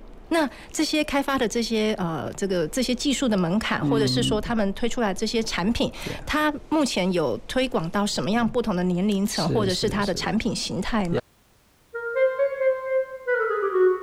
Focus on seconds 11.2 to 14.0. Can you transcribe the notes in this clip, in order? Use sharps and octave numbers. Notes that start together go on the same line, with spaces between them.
A#4
C5
C#5
C5
C5
B4
A#4
A4
G#4
G4
F#4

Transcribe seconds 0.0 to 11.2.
那这些开发的这些呃，这个这些技术的门槛，或者是说他们推出来这些产品，它目前有推广到什么样不同的年龄层，或者是它的产品形态呢？